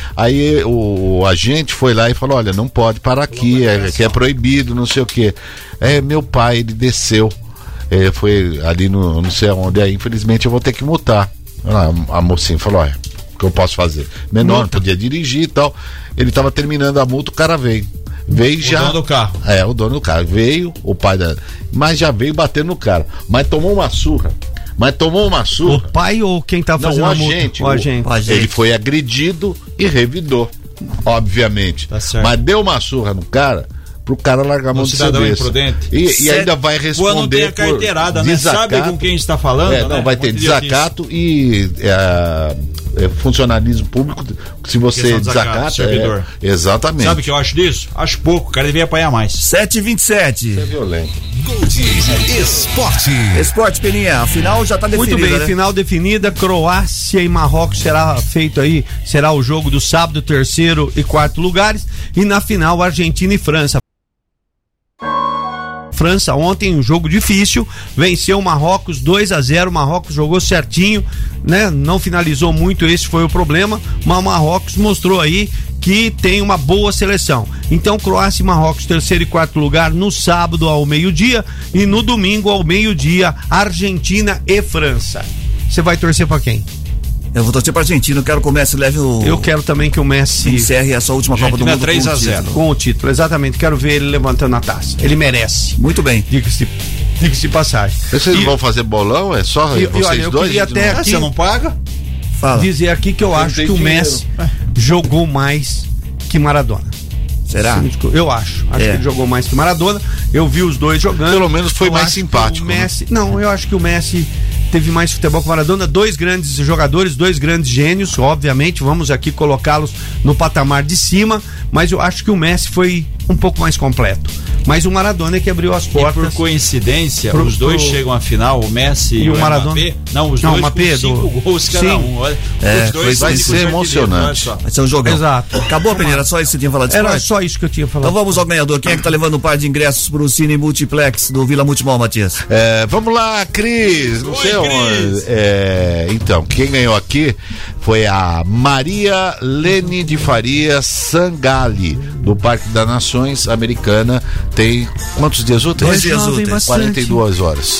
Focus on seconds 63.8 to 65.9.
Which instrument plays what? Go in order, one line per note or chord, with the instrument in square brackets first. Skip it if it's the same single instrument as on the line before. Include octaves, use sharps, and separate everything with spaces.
[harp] D#2 G6 [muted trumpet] D4 [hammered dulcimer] C5 C#5 B5 [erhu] C#6
[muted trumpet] F#5